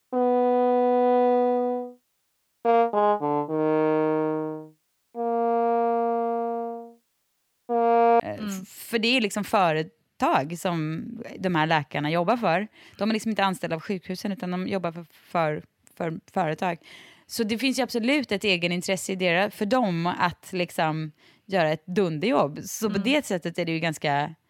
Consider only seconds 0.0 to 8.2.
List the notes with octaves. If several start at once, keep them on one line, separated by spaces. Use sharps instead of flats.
B3
A#3
G#3
D3
D#3
A#3
A#3